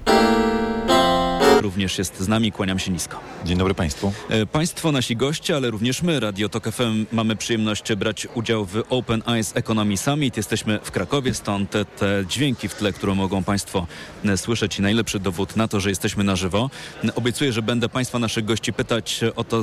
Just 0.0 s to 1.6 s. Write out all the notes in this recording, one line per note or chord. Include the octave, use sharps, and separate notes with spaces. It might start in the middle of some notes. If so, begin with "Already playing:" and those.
A3 A#3 D4 E4 G4
F3 C4 E5 B5
C#3 A#3 F#4 A4 A#4